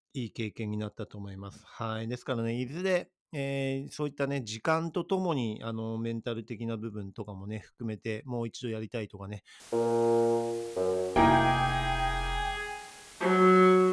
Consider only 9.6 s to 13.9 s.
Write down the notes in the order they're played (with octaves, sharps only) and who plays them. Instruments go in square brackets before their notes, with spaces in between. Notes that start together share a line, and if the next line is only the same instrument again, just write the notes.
[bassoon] A#2
F#2
[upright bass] F1 [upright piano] A#3 D#4 E4 [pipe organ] G#4 [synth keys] G5 G#5
[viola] F#3